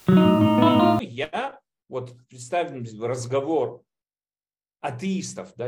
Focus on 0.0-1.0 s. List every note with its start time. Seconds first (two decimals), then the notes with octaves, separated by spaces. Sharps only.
0.08 F#3
0.17 D#4
0.24 A2
0.41 A2 D#4
0.58 B3 E4
0.67 D#4
0.75 A2 F4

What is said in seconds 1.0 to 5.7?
я, вот представим разговор атеистов, да,